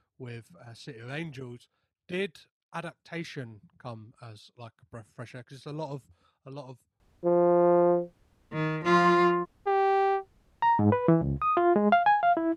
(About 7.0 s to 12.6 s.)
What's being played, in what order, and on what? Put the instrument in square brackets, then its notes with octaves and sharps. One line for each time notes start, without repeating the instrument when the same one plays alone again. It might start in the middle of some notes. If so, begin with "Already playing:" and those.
[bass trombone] F3
[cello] D#3
F3 F4
[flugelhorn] G4
[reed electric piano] A#5
G#2
B4
E3
C#2
D#6
F4
G#3
F5
G#5
F5
E4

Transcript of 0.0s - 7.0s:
with uh, City of Angels. Did adaptation come as like a breath of fresh air? Because it's a lot of a lot of